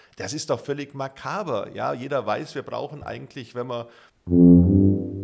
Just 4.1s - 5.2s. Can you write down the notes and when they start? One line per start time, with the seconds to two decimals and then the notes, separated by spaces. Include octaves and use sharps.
4.28 F2
4.63 G2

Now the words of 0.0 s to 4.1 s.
das ist doch völlig makaber. Ja? Jeder weiß, wir brauchen eigentlich, wenn wir